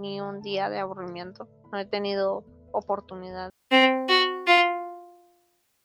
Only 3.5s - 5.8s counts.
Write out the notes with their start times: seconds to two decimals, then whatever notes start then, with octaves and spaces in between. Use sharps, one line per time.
3.72 C4
4.09 F#4
4.47 F4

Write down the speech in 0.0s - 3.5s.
ni un día de aburrimiento. No he tenido oportunidad